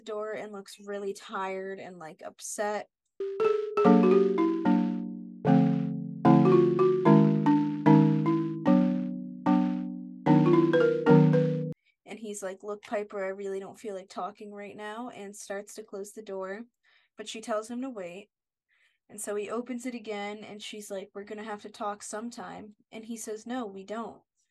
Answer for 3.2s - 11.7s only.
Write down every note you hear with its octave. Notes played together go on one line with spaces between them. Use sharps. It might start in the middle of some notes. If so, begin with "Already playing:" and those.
Already playing: G4
A4
G#4
G#4
F#3 A#3 D4 A4
F#4
G4
E4
F#3 A#3 D4
D3 F3 A3 C4
D3 F3 A3 C4 E4
F#4
F4
F#4
D#3 G#3 C#4 E4
D4
D#3 G#3 C#4 D#4
E4
F#3 B3 D4
F#3 B3 D4
D#3 F#3 B3 D4 D#4
F4
E4
B4
A#4
D#3 F#3 B3 D4 A#4
B4